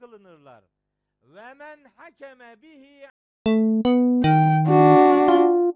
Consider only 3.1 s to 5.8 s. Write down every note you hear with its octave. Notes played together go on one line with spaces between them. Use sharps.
A3
B3
D#3 G5
D4 F#4
F4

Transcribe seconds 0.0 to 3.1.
kılınırlar. Ve men hakeme bihi